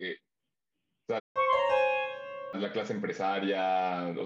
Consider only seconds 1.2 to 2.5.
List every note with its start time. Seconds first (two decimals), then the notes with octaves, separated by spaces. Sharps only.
1.36 C5 C#6
1.47 C6
1.53 C#5
1.58 A#5
1.69 C5 G#5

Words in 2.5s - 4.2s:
la clase empresaria, o